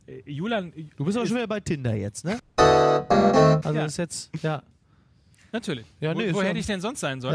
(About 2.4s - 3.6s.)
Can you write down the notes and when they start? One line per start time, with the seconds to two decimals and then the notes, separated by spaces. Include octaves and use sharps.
2.58 B2 D3 E4 A4 F#5 D#6
3.11 C#2 G2 A#3
3.34 D#3 A3 C4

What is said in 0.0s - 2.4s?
Äh, Julian, Du bist ist- schon wieder bei Tinder jetzt, ne?